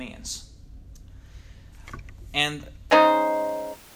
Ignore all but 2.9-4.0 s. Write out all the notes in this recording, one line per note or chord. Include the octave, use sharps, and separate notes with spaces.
C#3 G#3 D#4 C5